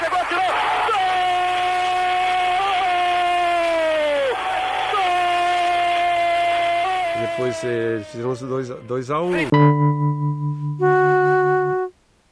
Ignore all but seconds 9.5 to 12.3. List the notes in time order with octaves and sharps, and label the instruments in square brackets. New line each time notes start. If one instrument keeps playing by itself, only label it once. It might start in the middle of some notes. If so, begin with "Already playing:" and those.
[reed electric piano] D3 B5
[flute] F#4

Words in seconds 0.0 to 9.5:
Chegou, tirou. Depois eh, fizemos 2 a 1 um.